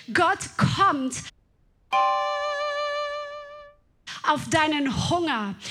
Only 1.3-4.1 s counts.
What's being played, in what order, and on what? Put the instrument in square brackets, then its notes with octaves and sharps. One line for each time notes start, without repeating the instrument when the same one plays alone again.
[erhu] D5 [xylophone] G5 C6 D#7